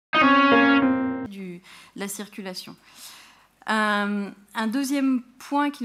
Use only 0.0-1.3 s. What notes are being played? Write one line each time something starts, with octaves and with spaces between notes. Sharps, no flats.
D#4
C4 C#4
A#3
C4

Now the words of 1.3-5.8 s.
de la circulation. Euh, un deuxième point qui